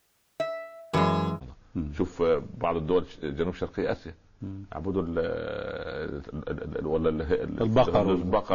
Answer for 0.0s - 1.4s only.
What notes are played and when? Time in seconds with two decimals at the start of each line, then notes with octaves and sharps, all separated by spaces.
0.40 E5
0.94 F#2 E3 G#3